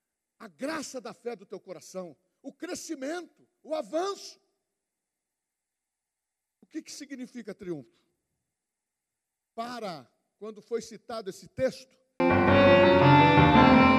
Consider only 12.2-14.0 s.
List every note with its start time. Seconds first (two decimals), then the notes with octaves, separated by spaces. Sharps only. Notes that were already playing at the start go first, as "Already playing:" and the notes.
Already playing: F3 C4
12.30 G1
12.48 G1 C#4
12.66 F3
12.83 F#2
13.01 C#3 D4
13.19 E3
13.37 D#2
13.54 F1 C4
13.72 F1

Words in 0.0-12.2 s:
a graça da fé do teu coração, o crescimento, o avanço. O que, que significa triunfo? Para, quando foi citado esse texto,